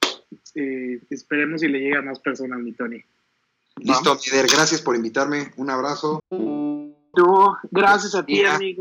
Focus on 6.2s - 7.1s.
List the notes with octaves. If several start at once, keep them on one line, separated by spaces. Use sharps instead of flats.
F#3
A2
D3